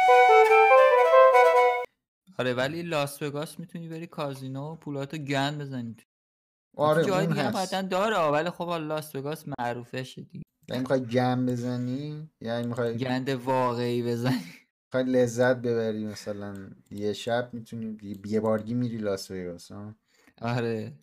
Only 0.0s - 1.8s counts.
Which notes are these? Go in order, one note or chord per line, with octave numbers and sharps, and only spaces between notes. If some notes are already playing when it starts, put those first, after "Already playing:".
Already playing: F#5
B4
A4
A5
A4 G5
C5
D5
B4
F#5
E5
C5
B4 F#5
E5
B4 F#5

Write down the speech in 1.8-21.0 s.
آره ولی لاس وگاس می‌تونی بری کازینو و پولاتو گند بزنی آره جای دیگه هم داره ولی خب لاس وگاس معروفشه دیگه. یعنی می‌خوای گم بزنی؟ یعنی می‌خوای گند واقعی بزنی. می‌خوای لذت ببری مثلا یه شب می‌تونی یه بارگی میری لاس وگاس آره.